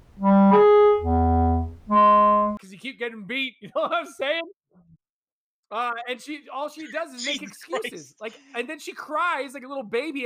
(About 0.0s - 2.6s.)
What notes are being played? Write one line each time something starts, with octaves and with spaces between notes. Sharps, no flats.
G3
G#4
E2
G#3